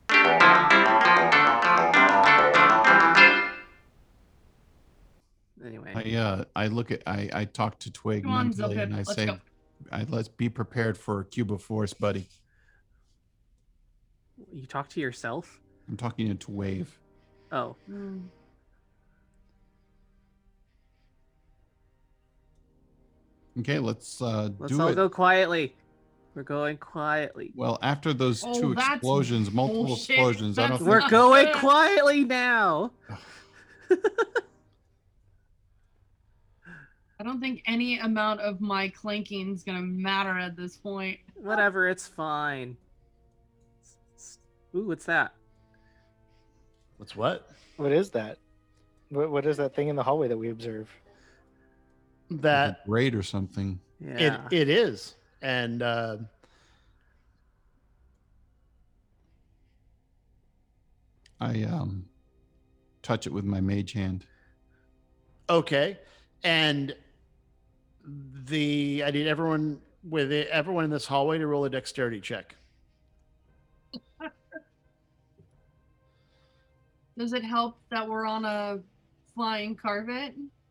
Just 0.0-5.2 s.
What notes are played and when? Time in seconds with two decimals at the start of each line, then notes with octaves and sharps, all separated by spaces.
0.09 A3 D4 G4
0.25 E2
0.40 D3 F3 A#3 E4
0.55 D3
0.70 G3 C4 E4
0.86 A2
1.01 F3 A#3
1.17 E2
1.32 D3 A3 D4 A4
1.47 A#2
1.62 F3 A3
1.78 E2
1.94 C3 G3 D4
2.09 G2
2.24 D3 A3 D4 A4
2.39 D2
2.54 D3 F3 A3 D4
2.70 A2
2.84 E3 G3 C4
3.00 E3
3.15 G3 D4 F4 C5